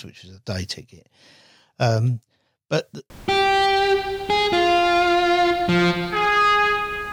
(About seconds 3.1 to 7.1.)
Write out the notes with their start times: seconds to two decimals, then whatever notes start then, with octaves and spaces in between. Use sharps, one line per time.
3.29 G4
4.30 G#4
4.53 F4
5.69 F3
6.13 G#4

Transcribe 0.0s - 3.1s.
which was a day ticket. Um, but